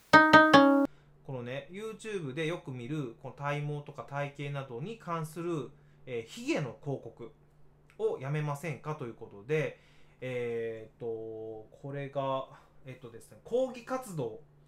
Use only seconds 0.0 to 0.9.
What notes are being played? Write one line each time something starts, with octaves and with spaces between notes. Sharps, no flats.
D#4
D#4
C#4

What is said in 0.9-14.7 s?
このね YouTube でよく見るこの体毛とか体型などに関する、えー、ヒゲの広告をやめませんか？ということでえっ、とこれがえっとですね、抗議活動、